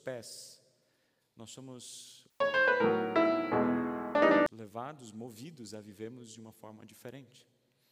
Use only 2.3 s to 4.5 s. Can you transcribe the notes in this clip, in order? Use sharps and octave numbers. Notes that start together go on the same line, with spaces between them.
C#5
C5
B4
A2 F#3 A#4
E4
E2 B2 G#3
D4
E3 G3 D#4
D4